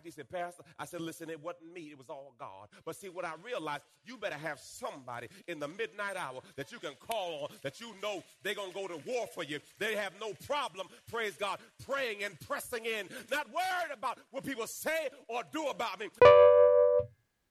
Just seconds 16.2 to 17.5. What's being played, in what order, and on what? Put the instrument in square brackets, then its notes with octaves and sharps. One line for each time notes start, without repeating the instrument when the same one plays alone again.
[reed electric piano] B4 D5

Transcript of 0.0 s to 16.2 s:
He said, Pastor, I said, Listen, it wasn't me. It was all God. But see, what I realized, you better have somebody in the midnight that you can call on, that you know they're going to go to war for you. They have no problem, praise God, praying and pressing in, not worried about what people say or do about me.